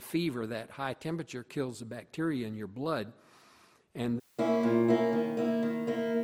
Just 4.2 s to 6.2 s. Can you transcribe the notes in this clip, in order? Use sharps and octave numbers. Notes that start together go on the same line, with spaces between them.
A#3 C#4 E4
A#2
A#3 C#4 E4
D#3
A#3 E4
D#3
A#3 E4